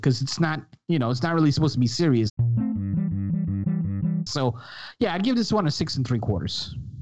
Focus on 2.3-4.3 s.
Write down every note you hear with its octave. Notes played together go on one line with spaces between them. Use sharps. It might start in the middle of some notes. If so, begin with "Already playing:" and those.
A#2
A3 C4
G2
E3 G3
G2
E3 G3
G2
E3 G3
G2
E3 G3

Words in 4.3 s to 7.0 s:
So, yeah, I'd give this one a six and three quarters.